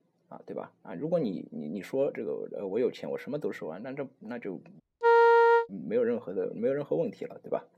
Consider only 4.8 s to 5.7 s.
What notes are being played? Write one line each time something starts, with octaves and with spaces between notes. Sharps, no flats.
A#4